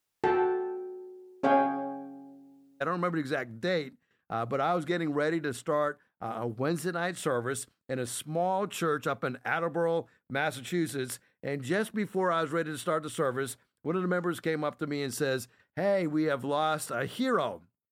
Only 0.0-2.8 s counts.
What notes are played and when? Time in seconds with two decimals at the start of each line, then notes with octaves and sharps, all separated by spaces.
0.24 F#4 A4 G5 A5
1.43 C#4 G#4 C#5 F5 G5 G#5